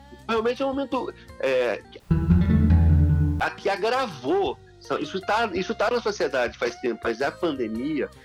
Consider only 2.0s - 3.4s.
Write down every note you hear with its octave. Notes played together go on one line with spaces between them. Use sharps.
E2 E3
E2 F3
G3
D3 A3
E2
D3
D3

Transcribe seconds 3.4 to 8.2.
que agravou isso está isso tá na sociedade faz tempo, mas é a pandemia,